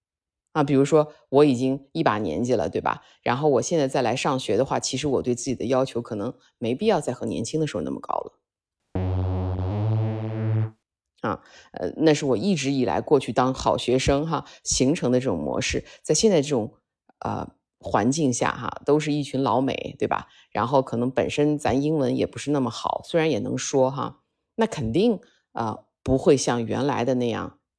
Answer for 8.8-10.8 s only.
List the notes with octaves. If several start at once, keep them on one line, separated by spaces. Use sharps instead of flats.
F#2
F#2
G#2
A2